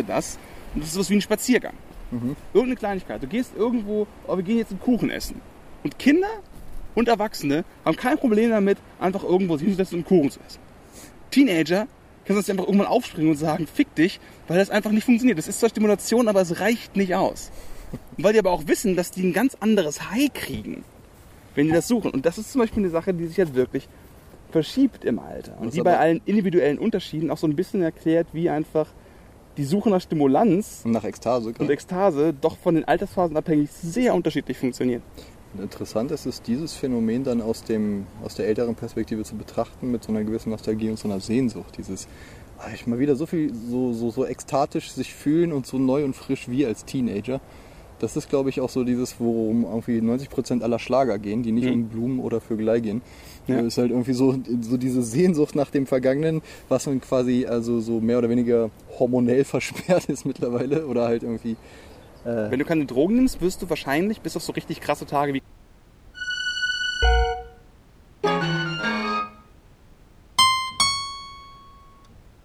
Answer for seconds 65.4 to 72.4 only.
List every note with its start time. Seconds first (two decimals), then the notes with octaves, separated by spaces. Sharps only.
66.13 F#6
67.02 A#1 A#4 F#5
68.24 E2 D#4 G#4 C#5
68.41 D#3 F#6
68.66 F6
68.79 G#2 G#3
69.02 D#6
70.39 C6
70.80 C#6